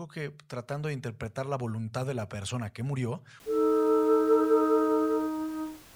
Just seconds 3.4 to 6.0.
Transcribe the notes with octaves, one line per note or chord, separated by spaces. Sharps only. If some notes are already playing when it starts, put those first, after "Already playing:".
D#4 A4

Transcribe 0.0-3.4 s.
creo que tratando de interpretar la voluntad de la persona que murió,